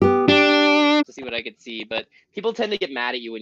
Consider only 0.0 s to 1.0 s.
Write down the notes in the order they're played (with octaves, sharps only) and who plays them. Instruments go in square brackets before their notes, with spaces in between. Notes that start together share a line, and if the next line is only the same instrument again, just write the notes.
[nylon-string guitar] B3 G4
[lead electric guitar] D4 [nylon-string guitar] G4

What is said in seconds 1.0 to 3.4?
to see what I could see, but people tend to get mad at you when